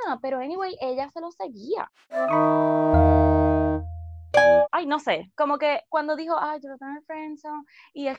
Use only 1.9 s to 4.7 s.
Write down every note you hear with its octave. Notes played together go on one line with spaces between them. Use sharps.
C4 D5 E5
D#3 D#4 B5 C#6 D#6
E2 F5
E2 D5 G#5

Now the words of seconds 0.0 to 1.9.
pero anyway, ella se lo seguía.